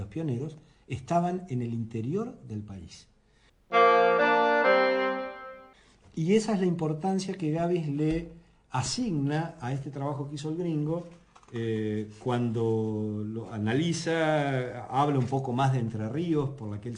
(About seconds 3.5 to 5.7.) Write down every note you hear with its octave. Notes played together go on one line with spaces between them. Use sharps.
F3 A#3
A#3 D4
G3 C4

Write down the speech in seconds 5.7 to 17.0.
Y esa es la importancia que Gavis le asigna a este trabajo que hizo el gringo eh, cuando lo analiza, habla un poco más de Entre Ríos, por la que él